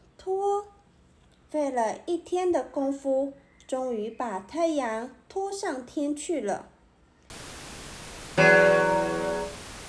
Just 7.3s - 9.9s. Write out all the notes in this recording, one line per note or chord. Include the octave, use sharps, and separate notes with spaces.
E2 F#3